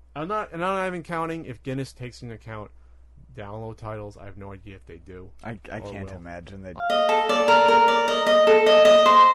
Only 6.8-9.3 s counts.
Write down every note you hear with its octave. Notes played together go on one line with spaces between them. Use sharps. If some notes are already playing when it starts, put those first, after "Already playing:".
Already playing: F5
D#5
A4
D5
A#4
A#4
D5
D#5
D#5
A4
D#5
D#5
C5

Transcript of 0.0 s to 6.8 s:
I'm not, and I'm not even counting if Guinness takes into account download titles. I have no idea if they do. I, I can't will. imagine they do.